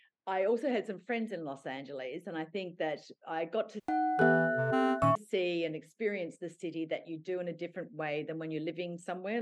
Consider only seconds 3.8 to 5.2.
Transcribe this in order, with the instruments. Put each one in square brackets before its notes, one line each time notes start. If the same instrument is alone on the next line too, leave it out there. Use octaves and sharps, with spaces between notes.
[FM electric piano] D#4 [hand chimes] F#5
[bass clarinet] E3 [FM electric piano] B3 G4 A4 [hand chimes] E5 F#6
[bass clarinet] C3
C4
[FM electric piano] A#2 D#3 E6 [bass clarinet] C#4 [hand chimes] E5 C#6